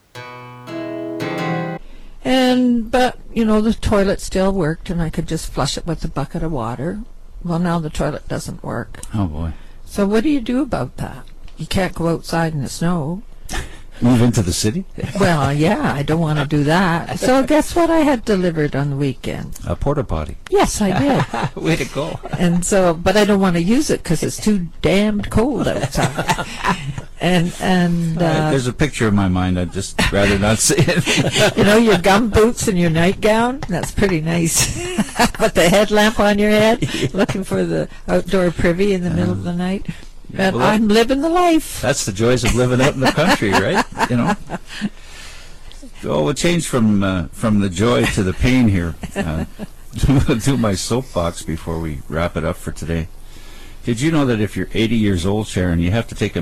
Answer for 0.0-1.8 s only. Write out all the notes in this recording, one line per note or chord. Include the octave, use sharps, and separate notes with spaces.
B2
G#3 E4
F2 B2 D3 C4 D#4
E2 G3 F#4 C5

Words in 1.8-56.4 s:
And, but, you know, the toilet still worked and I could just flush it with a bucket of water. Well, now the toilet doesn't work. Oh boy. So what do you do about that? You can't go outside in the snow. Move into the city? Well, yeah, I don't want to do that. So guess what I had delivered on the weekend? A porta potty. Yes, I did. Way to go. and so, but I don't want to use it because it's too damned cold outside. and and uh, There's a picture in my mind. I'd just rather not see it. you know your gum boots and your nightgown. That's pretty nice. With the headlamp on your head, looking for the outdoor privy in the middle of the night. But well, I'm living the life. That's the joys of living out in the country, right? You know. So we'll change from uh, from the joy to the pain here. Uh, do my soapbox before we wrap it up for today. Did you know that if you're 80 years old, Sharon, you have to take a